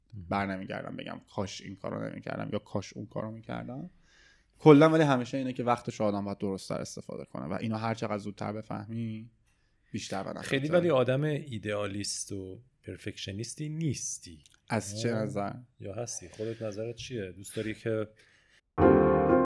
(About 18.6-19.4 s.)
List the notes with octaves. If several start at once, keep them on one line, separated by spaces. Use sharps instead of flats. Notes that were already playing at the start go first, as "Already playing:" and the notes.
D#2 D3 G3 C4 F4
C4 F4